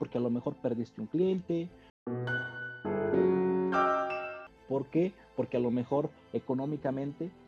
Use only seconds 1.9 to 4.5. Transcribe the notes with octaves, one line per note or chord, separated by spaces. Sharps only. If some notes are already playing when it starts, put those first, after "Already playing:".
B2
F#6
G1 G#4 A4
C#3 F#3
D#5 G5 D6 E6 F6 G6
E7